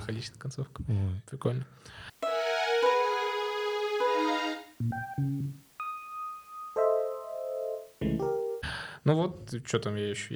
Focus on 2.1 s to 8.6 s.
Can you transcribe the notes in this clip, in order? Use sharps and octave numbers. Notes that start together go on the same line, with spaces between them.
A#4 E5 F#5 G#5
G#4 B4 A#5
D#4 B4 F5 A#5
A#2
G5
C#3
D#6
A4 C5 D#5 E5
C2 C#3 E3 G#3 A3
G4 A#4